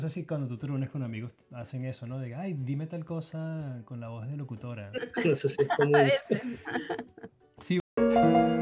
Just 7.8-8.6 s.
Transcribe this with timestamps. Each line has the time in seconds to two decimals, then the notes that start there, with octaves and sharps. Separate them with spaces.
7.97 A#3 C#5
8.16 F5
8.23 E3
8.35 F5